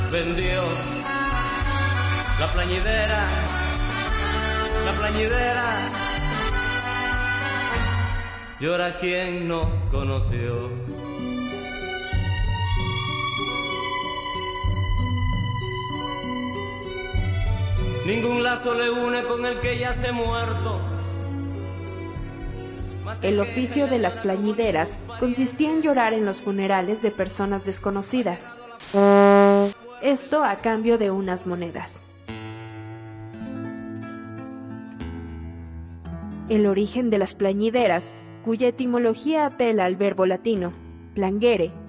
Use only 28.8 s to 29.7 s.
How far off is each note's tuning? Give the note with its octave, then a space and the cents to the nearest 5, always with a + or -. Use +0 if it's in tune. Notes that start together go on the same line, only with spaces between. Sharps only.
G3 +35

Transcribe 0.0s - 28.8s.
vendió. La plañidera, la plañidera, llora quien no conoció. Ningún lazo le une con el que ya se muerto el oficio de las plañideras consistía en llorar en los funerales de personas desconocidas,